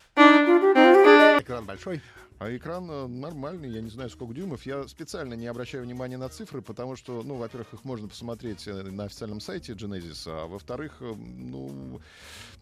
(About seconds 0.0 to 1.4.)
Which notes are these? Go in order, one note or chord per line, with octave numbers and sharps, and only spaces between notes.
D4 D#4
F4
G4
C4 D#4
F4
G4
D4 G#4
D#5